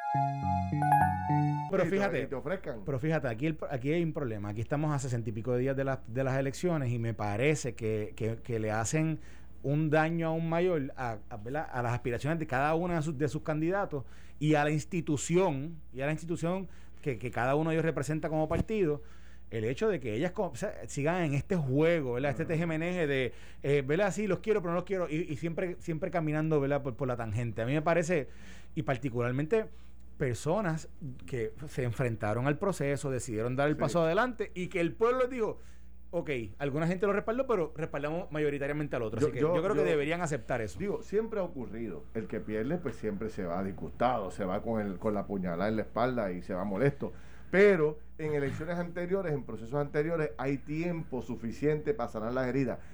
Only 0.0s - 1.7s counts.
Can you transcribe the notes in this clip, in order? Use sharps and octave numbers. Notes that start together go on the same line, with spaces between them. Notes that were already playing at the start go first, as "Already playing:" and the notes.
Already playing: F5 G#5
C#3
F#2
D3
F#5
G#5
F#2 F#5 A5
D3